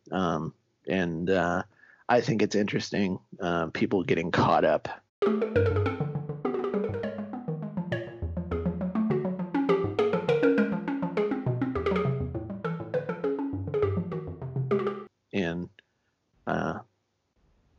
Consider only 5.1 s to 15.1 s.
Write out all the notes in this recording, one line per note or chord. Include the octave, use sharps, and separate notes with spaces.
G4
A3 G#4
A3 A4
G2 A#4
A4
G2
G#4
C4 A4
D3
D3
D3
B3 G4
F#4
B3
G4
G3 G#4
A4
G#2 A#4
G#3 C#5
G#3
B3
D#3
G#3
F3
A#2 C#5
A#2
E2
F3
E2 G#4
F3
F#3
A3
D3 F#4
F#3
F3
C#4
F3 G4
G#2
A#3 G#4
F3 A4
D3 A#4
C#4 A#4
G#3 A#4
F3
C#4
F3
G#3 G#4
C4
B2
C4
E2 G4
G4
F#3 G#4
C3
E2
A2
G3
E3 A4
A2
D3 B4
F3 A4
C#4 G#4
C#4
G2
D3
G#4
G2 G4
F3
D#3 F#4
F2
C3
C3
G#3 G4
F#4
G4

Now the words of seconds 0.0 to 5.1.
Um, and uh, I think it's interesting. Uh, people getting caught up